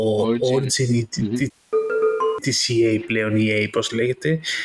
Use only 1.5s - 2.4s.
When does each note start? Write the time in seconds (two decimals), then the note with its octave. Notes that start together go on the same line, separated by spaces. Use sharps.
1.73 A4
1.90 B4
2.02 A4
2.20 C6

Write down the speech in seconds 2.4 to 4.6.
τη EA πλέον, EA πώς λέγεται.